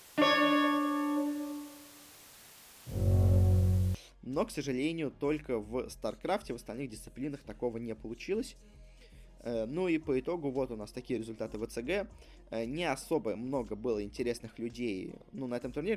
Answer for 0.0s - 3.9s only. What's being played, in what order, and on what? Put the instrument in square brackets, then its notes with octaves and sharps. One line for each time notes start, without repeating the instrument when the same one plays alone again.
[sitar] D4 C#5
[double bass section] F#1 A2 F#3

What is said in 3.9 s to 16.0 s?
но, к сожалению, только в Старкрафте, в остальных дисциплинах такого не получилось. Э, ну и по итогу вот у нас такие результаты ВЦГ. Не особо много было интересных людей ну, на этом турнире.